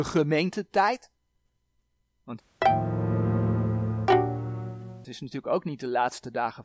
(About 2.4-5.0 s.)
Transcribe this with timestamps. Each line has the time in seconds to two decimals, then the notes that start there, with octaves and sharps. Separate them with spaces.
2.62 D#2 A2 F3 E5 G5
4.08 A#2 F#3 D4 F#4 G4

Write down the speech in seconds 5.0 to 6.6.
het is natuurlijk ook niet de laatste dagen